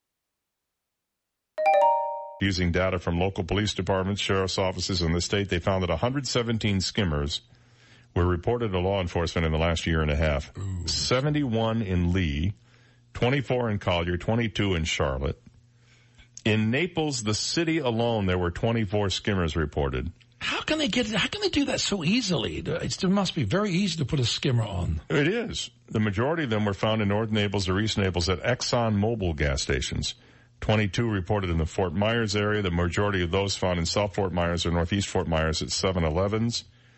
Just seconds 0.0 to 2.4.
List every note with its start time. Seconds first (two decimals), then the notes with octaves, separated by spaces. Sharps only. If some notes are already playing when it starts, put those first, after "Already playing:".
1.58 D#5
1.66 G5
1.74 D5
1.81 A#5